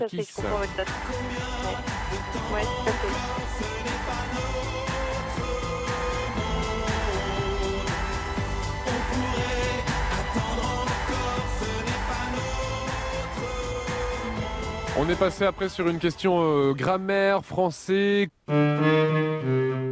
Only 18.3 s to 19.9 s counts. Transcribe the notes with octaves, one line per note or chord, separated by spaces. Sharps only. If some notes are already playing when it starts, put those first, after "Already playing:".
D3
D#3
D#3
C3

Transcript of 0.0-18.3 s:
Sirkis. Je comprends votre note. Ouais. Ouais, On est passé après sur une question euh, grammaire, français.